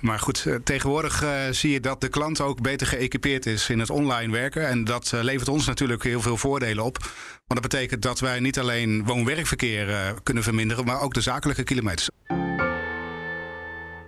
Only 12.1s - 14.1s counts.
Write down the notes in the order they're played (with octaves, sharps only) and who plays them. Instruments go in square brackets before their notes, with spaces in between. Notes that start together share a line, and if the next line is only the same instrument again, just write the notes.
[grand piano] C#2 F3 [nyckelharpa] A4 A5 [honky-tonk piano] G5
[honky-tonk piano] E2 C5 [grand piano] D6 F6 C#7